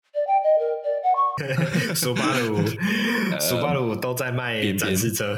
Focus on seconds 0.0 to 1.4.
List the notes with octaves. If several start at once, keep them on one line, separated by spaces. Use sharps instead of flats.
D5
G5
D#5
A#4
D5
F#5
C#6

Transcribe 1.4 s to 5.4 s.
苏巴鲁，苏巴鲁都在卖展示车。